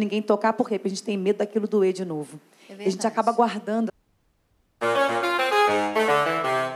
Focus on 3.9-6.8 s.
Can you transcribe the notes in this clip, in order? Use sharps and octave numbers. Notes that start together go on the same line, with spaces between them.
A#2
C#4
A#2
F4
C4
G#4
G#2
A3
D3
E3
C3